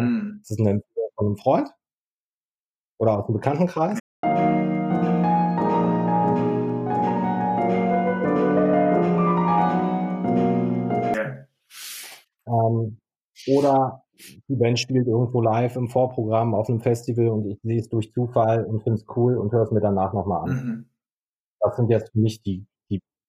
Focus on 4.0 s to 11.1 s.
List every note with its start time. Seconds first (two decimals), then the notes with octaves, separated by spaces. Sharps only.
4.23 D#3 F#3 A#3 D#4 F5
4.90 F3 A#3 D#4 F#5
5.24 G#5
5.58 A#2 F3 G#3 D#4 A#5
5.74 A#5
6.08 G#5
6.24 B2 G#3 D#4
6.86 F#5
6.90 A#2 F#3 B3 D4 G#5
7.07 A#5
7.24 F#5
7.41 G#5
7.57 F#3 A#3 F4 F5
7.74 F5
7.91 B4
8.07 B4
8.24 D3 F#3 B3 D5
8.41 B4
8.57 D#5
8.73 F5
8.91 F3 G#3 B3 D4 F4
9.18 D6
9.27 B5
9.37 A#5
9.48 G#5
9.57 F#3 B3 D#4 F#5
10.24 B2 F#3 A#3 F4 F5
10.90 A#2 G#3 D#4 F5